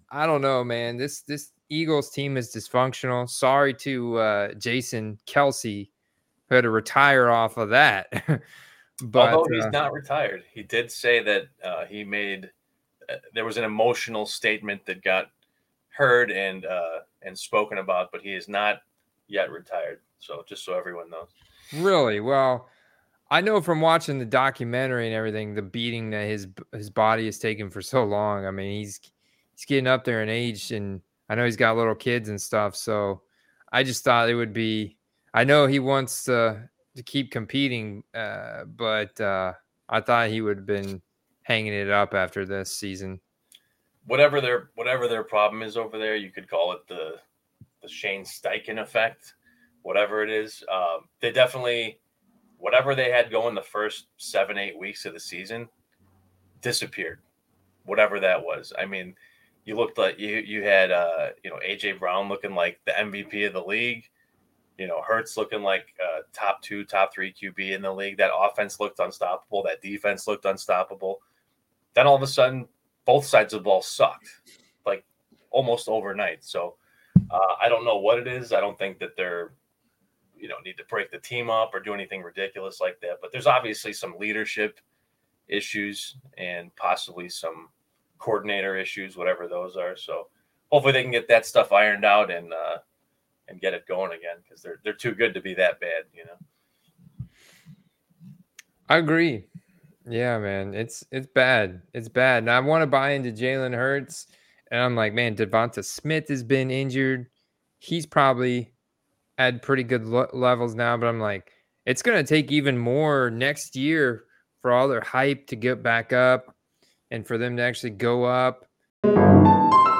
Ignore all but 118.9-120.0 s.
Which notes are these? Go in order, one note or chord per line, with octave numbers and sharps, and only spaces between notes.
G#3
G1
D#3
A5
C6
E6